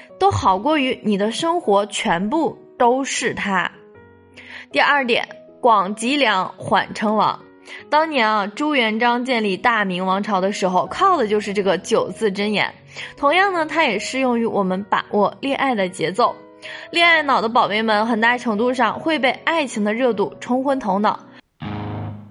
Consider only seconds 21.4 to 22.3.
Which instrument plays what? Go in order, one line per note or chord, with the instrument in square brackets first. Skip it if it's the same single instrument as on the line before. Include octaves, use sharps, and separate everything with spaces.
[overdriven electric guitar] D#2 G#2